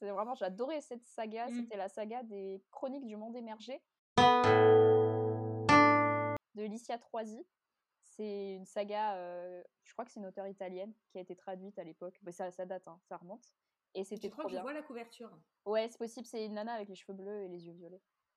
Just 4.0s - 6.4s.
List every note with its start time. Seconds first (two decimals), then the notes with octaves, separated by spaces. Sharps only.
4.18 B3
4.44 A2
5.69 D4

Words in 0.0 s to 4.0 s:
C'est vraiment, j'adorais cette saga. Mmh. C'était la saga des Chroniques du monde émergé